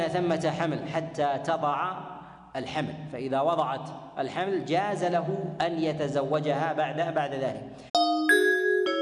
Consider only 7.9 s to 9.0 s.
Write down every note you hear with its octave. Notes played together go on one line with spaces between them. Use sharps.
D#4 F5
F#4 G#4 G#6
E4 C#5